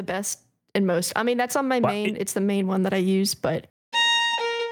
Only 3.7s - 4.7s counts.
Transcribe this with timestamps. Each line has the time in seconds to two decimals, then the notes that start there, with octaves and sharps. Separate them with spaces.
3.94 A#5
4.40 A#4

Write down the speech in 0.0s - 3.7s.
the best and most. I mean, that's on my main it- it's the main one that I use, but